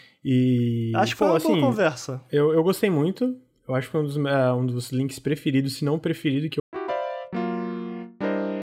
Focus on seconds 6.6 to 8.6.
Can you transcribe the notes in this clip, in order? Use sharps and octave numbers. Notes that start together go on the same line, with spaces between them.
E4 F#4 G4
C5 D5 E5 F5 B5
F#3 A#3 F4
G3 D4 E4 A#4 C5 D#5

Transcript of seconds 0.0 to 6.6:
E. Acho que pô, foi uma assim, boa conversa. Eu, eu gostei muito. Eu acho que foi um dos, é, um dos links preferidos, se não preferido, que